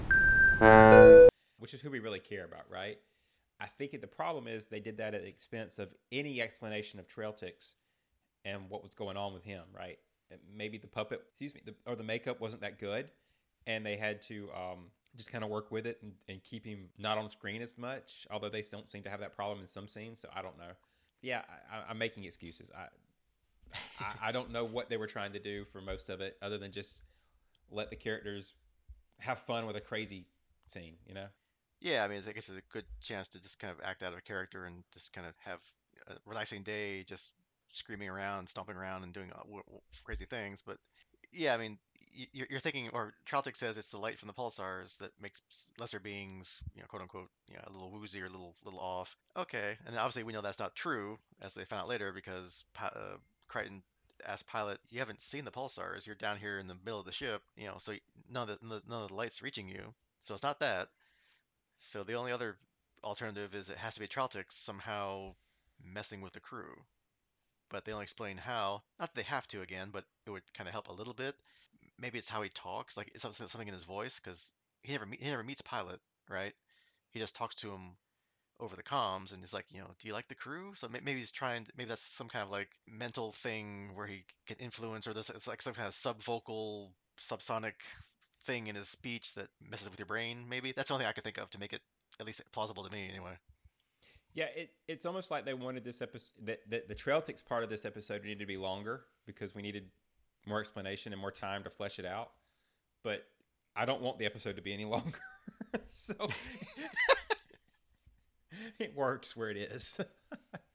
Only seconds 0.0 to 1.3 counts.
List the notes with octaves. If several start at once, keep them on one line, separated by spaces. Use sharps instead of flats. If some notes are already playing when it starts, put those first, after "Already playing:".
G6
A2
B4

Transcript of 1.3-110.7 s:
which is who we really care about, right? I think the problem is they did that at the expense of any explanation of T'raltixx and what was going on with him, right? Maybe the puppet, excuse me, the, or the makeup wasn't that good, and they had to um, just kind of work with it and, and, keep him not on screen as much. Although they don't seem to have that problem in some scenes, so I don't know. Yeah, I, am making excuses. I, I, I don't know what they were trying to do for most of it, other than just let the characters have fun with a crazy scene. You know? Yeah, I mean, I guess it's a good chance to just kind of act out of character and just kind of have a relaxing day, just screaming around, stomping around, and doing uh, crazy things. But yeah, I mean, you're thinking, or T'raltixx says it's the light from the pulsars that makes lesser beings, you know, quote unquote, you know, a little woozy or a little little off. Okay, and obviously we know that's not true, as they found out later, because uh, Crichton asked Pilot, "You haven't seen the pulsars. You're down here in the middle of the ship, you know, so none of the none of the lights reaching you. So it's not that. So the only other alternative is it has to be T'raltixx somehow messing with the crew but they only explain how. Not that they have to again, but it would kind of help a little bit. Maybe it's how he talks, like it's something in his voice, because he never he never meets Pilot, right? He just talks to him over the comms, and he's like, you know, do you like the crew? So maybe he's trying. To, maybe that's some kind of like mental thing where he can influence, or this it's like some kind of subvocal, subsonic thing in his speech that messes with your brain. Maybe that's the only thing I could think of to make it at least plausible to me, anyway. Yeah, it, it's almost like they wanted this episode that, that the T'raltixx part of this episode needed to be longer because we needed more explanation and more time to flesh it out. But I don't want the episode to be any longer, so it works where it is.